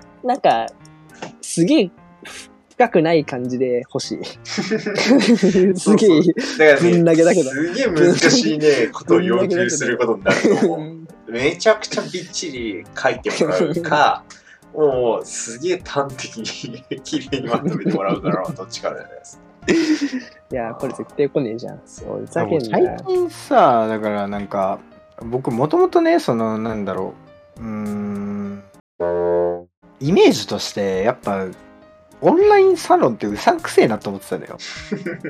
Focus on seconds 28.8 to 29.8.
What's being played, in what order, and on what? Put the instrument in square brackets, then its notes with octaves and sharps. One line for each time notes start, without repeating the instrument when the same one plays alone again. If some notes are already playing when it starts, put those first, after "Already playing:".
[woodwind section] F2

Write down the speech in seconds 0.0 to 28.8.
なんか、すげえ、深くない感じで欲しい。すげえ、う。だからぶん投げだけどすげえ難しいね、ことを要求することになると思う。う んめちゃくちゃびっちり書いてもらうか、もうすげえ端的に綺麗にまとめてもらうから、どっちかだよね。いや、これ絶対来ねえじゃん。そう、ふざけんな最よ。近さだからなんか僕もともとねそのなんだろうん。